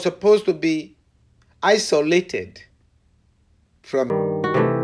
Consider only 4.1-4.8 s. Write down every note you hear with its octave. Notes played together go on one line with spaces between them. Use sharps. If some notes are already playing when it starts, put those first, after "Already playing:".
Already playing: G2 D#3 G3
F#4
C3 E3 A3 G4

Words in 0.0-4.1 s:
supposed to be isolated from